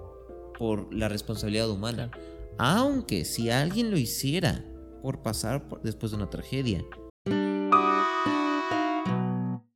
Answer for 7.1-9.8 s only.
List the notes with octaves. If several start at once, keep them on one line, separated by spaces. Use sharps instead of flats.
G3 D4
E4 F#4 D6 D#6
D4
D#4 F5
B2 F#3